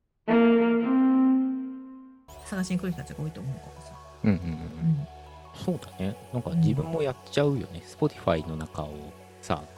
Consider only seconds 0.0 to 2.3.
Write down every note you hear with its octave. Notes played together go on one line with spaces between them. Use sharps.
A#3
C4